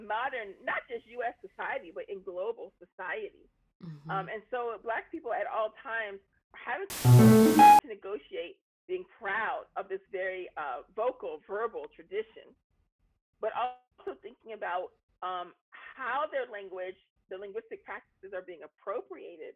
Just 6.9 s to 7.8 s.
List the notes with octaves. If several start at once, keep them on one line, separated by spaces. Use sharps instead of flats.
B2
A3
D#4
G#5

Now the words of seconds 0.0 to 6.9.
modern, not just US society, but in global society. Mm-hmm. Um, and so Black people at all times are having